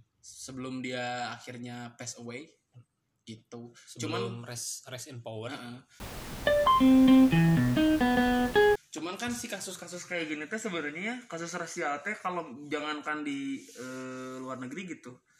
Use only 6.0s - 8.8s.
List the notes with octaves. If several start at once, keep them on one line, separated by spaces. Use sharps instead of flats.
D5
C6
C4
C4
E3
B2
D#4
B3
B3
G#4